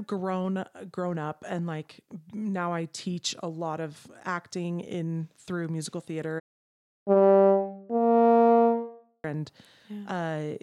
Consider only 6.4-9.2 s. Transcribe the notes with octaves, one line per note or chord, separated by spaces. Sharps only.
G3
A#3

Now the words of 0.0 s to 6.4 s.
grown grown up and like now I teach a lot of acting in through musical theater